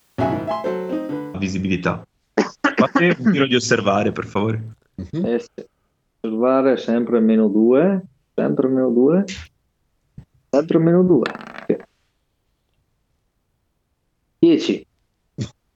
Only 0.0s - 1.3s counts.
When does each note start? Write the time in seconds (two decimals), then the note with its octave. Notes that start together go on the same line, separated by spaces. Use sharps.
0.18 B1 C#3 F#3 F#4 E5 G#5
0.31 G#2 D#3 E4
0.47 E5 G#5 C6
0.64 F#3 A4 C5
0.89 C4 D#4
1.09 D3 B4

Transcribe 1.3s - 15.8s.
visibilità. Fate un tiro di osservare, per favore. Sì. Osservare sempre meno 2. Sempre meno 2. Sempre meno 2. 10.